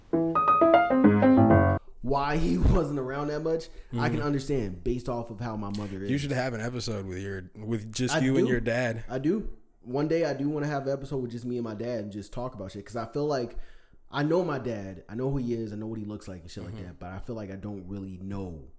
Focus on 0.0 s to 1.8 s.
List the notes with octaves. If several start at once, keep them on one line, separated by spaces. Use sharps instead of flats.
E3
D#6
D#6
E4
F5
C4
G#2
C4
A1
F#1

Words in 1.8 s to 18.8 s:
why he wasn't around that much. I can mm. understand based off of how my mother is. You should have an episode with your with just I you and your dad. I do. One day I do want to have an episode with just me and my dad and just talk about shit because I feel like I know my dad. I know who he is. I know what he looks like and shit Mm-hmm. like that. But I feel like I don't really know